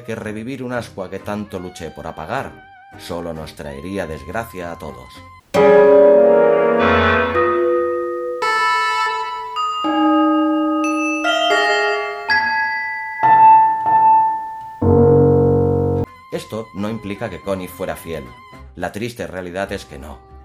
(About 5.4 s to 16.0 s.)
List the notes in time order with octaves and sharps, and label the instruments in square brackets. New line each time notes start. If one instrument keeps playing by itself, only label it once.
[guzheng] G3 [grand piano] C#4 G#4
[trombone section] E2 E3 A#3
[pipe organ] F2 A3 B4
[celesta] F4 B4 D#6 A#6
[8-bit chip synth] A4 [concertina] B5
[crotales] D#6
[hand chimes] D#4 D5 G#5
[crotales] E7
[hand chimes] E5 F5 B6 [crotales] F6 F7 G7
[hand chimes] G#4 D#5 G#5 [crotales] F6 A#6 C7
[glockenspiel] A5 G#6 B6
[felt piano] A5
A5
F#1